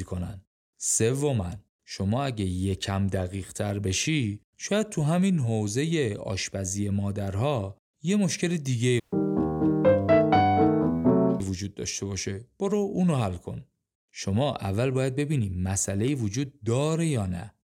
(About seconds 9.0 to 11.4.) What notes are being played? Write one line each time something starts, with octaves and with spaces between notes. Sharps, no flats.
D#3 G3
D#2
D#3 G3
G2 C5
D#3 A3 E5
G2 F#5
D#3 A3
E2
C3 F#3 A3